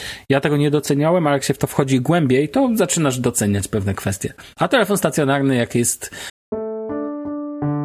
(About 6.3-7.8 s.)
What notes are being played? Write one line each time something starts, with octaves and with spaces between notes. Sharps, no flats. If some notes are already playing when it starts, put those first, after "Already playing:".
A3
D4
D4
D3